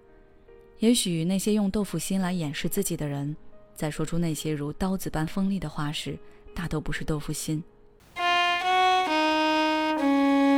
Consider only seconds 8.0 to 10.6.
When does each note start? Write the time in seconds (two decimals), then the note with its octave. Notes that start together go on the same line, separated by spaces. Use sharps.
8.18 F4
8.63 F#4
9.09 D#4
9.99 C#4